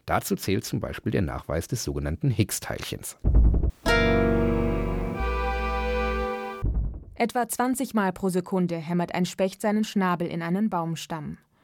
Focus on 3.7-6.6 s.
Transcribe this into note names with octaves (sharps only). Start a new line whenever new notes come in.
F1 F#2 A#2 E3 E4 A#4 F5
A#1 A3 G4 B4